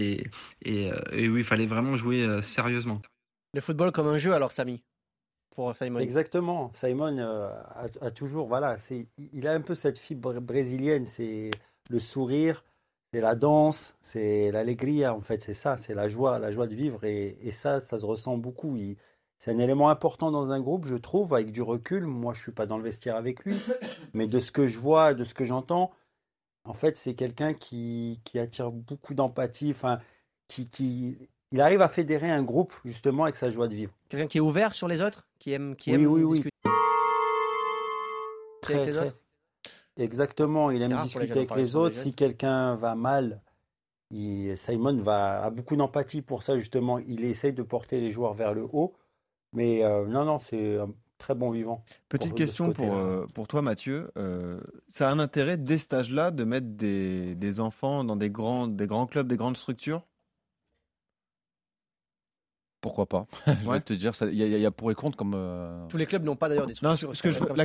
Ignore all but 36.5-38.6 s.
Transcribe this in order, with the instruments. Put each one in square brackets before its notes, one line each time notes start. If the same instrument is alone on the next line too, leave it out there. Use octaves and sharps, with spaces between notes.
[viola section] A4 C6 [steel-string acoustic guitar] A#4 [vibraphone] C#6 D#6